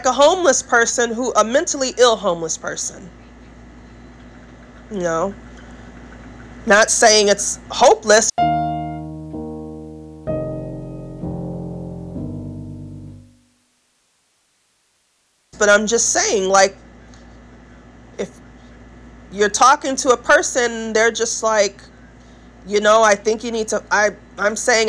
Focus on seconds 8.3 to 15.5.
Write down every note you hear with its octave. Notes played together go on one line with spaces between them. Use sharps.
D#2 D#3 F5
D#2 D#3
F1 F2 D#3 D#5
F1 F2 D#3
G1 G2 D#3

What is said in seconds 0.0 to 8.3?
a homeless person who a mentally ill homeless person. You know? Not saying it's hopeless